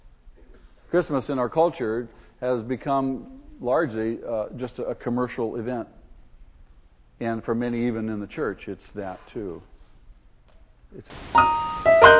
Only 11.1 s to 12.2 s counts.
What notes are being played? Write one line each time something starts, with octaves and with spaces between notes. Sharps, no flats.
A#5 D#6
E5
A#4 D#5 C6 F#6 G6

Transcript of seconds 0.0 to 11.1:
Christmas in our culture has become largely uh, just a, a commercial event. And for many, even in the church, it's that too. It's